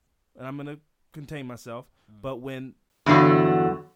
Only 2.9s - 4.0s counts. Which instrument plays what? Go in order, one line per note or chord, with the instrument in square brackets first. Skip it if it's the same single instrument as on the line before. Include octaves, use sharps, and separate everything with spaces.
[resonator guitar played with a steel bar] E2 G2 D3 F#3 F#4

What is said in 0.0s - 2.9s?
and I'm going to contain myself, but when,